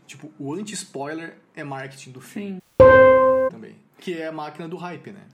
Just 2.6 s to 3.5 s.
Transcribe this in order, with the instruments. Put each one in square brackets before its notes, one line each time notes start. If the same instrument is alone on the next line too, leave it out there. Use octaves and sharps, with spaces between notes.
[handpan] C5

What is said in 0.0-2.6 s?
Tipo, o anti-spoiler é marketing do filme Sim.